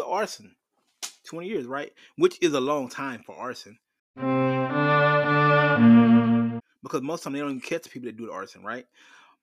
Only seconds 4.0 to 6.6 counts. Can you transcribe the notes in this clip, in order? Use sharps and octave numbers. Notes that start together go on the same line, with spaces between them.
C3 C4
D3 D4
D3 D4
A#2 A#3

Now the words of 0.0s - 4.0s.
arson. 20 years, right? Which is a long time for arson.